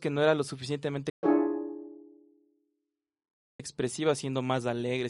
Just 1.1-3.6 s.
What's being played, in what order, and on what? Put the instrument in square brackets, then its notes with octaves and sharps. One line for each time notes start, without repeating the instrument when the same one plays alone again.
[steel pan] D4 E4 F4 G#4 A4 C#5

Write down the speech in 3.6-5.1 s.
expresiva, siendo más alegre,